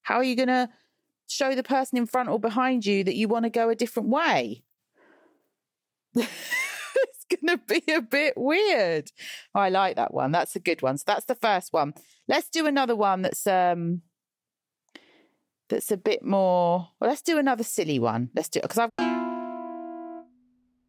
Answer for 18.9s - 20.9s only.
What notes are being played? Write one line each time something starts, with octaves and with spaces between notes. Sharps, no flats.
B3 E4 F4